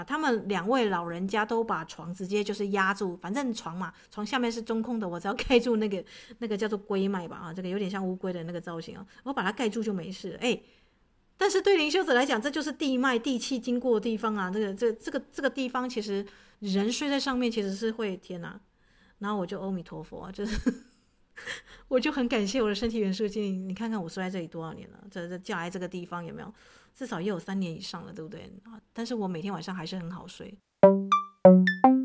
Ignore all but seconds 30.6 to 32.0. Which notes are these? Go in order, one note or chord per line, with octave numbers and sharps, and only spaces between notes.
G3
D6
F#3
A6
C4